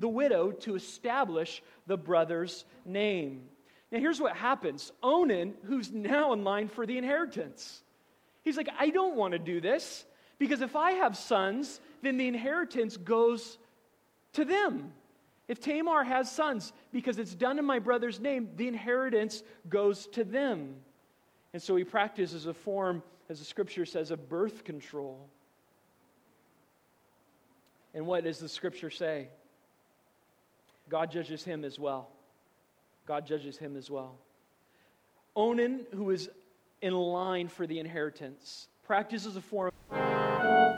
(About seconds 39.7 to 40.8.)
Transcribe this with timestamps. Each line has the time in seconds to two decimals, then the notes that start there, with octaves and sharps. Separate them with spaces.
39.92 C3 D#3 F3 G#3 B3 C4
40.38 F#1 A3 A#4 F#5